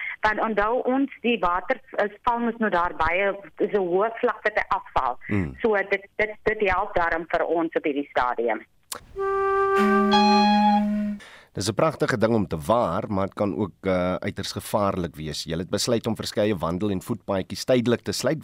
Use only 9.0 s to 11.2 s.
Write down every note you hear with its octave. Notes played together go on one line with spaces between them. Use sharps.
G4
G#3
G#5